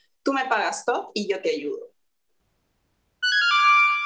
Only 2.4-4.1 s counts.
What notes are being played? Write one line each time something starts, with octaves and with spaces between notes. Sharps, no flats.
F#6
G#6
F6
D6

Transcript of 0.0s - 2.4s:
tú me pagas todo y yo te ayudo